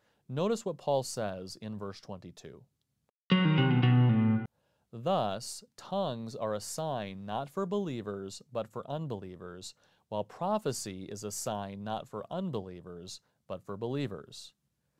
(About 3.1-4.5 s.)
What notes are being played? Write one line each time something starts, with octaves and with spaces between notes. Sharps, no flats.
F#3
D#3
C3
B2
B2
A2